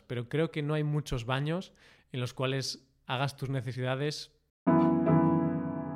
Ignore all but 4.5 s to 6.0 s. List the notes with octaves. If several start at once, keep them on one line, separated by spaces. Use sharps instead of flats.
F#2 E3 B3 E4
F#2 E3 B3 E4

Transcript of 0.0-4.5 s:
Pero creo que no hay muchos baños en los cuales hagas tus necesidades